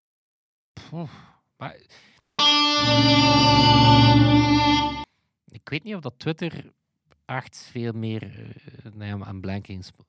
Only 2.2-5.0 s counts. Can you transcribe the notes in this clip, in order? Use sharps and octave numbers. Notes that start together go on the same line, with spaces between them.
D4
C#2 A#2 C#4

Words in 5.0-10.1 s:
ik weet niet of dat Twitter echt veel meer uh, nee, aan blanking.